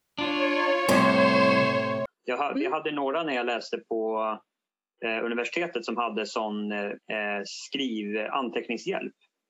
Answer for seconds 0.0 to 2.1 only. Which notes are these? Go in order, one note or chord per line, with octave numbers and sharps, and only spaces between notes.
D4 F4 C#5
C2 A2 C3 C5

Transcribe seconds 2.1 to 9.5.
Jag, mm. jag hade några när jag läste på universitetet som hade sån eh, skriv anteckningshjälp.